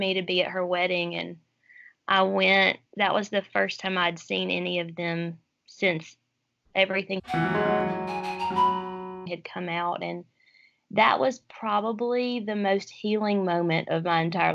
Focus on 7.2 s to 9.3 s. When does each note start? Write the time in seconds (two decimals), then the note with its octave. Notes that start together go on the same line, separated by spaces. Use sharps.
7.28 F#5
7.34 E3
7.44 F#3
7.54 G#3
7.65 F#3
8.07 G#5
8.23 G#5
8.39 A#5
8.50 F#3
8.55 B5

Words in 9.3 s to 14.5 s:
had come out. And that was probably the most healing moment of my entire